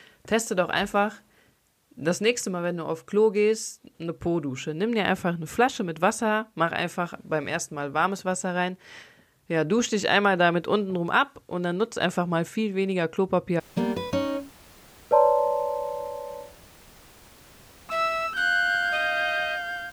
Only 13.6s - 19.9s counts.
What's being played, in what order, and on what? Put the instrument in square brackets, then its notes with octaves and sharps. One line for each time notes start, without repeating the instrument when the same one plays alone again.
[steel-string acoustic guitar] G3 A#3 B3
B4
C#4 D#4
[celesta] B4 C#5 D5 A5 A#5 C6
[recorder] E5 [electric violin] E6
[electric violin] F5 G6 [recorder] F#6
[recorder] D#5